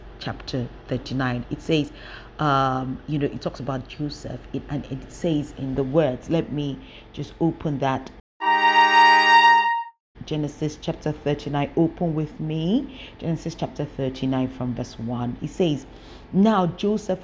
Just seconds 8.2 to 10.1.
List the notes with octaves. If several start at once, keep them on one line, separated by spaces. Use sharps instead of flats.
G#3 D#4 G4 A#5